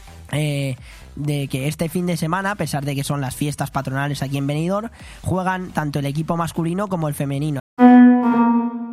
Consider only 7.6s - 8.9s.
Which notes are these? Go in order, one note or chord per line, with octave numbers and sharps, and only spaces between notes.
B3
A#3